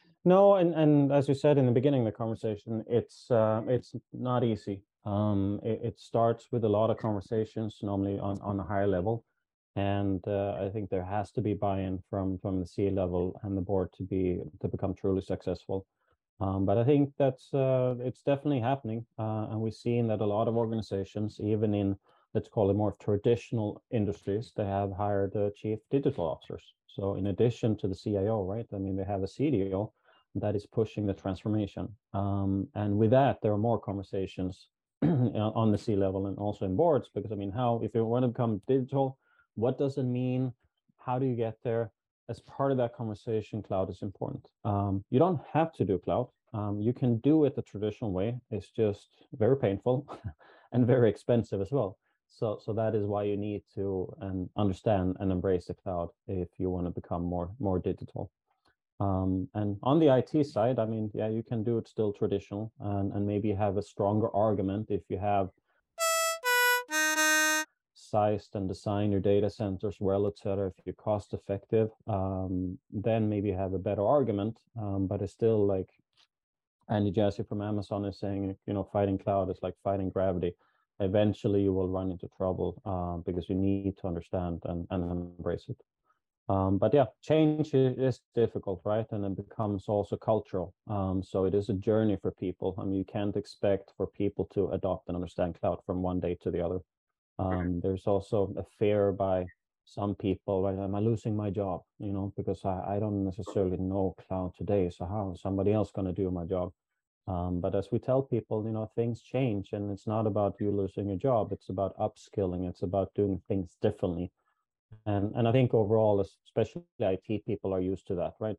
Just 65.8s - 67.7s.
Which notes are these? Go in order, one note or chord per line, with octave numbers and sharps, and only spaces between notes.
E5
B4
D#4
D#4